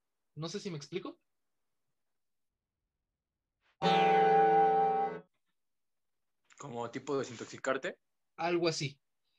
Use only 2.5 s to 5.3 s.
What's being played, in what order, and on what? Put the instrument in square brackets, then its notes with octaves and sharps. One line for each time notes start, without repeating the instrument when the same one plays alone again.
[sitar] E2 F#3 A4 [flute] G5